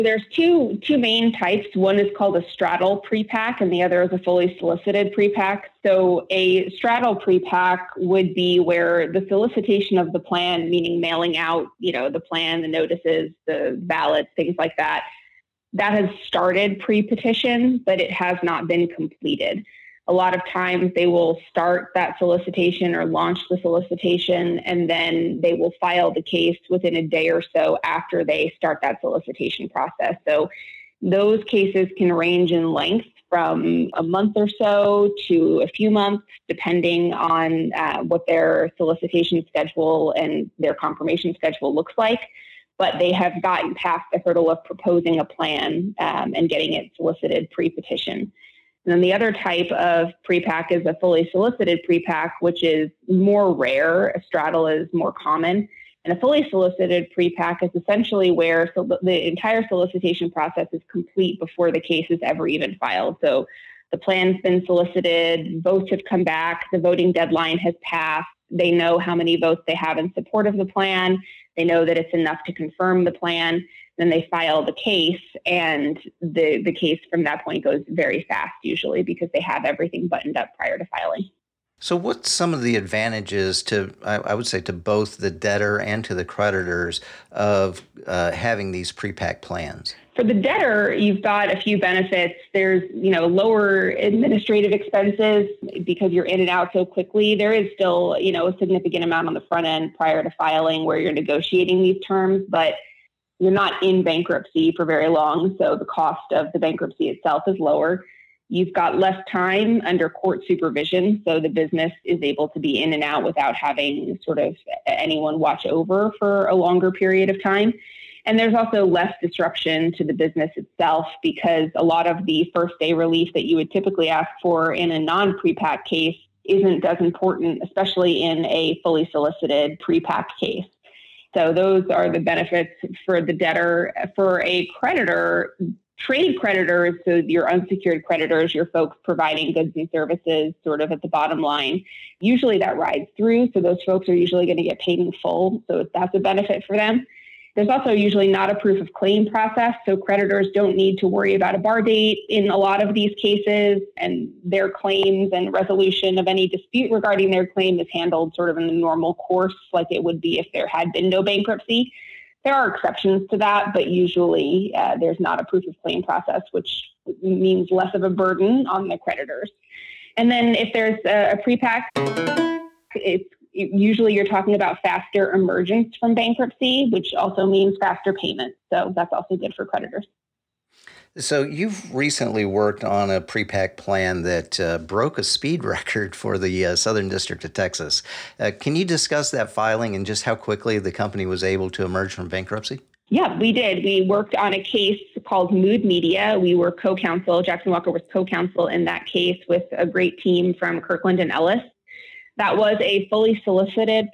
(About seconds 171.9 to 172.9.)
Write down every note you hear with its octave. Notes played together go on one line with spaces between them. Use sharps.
C#3
A3
E3
D4
E4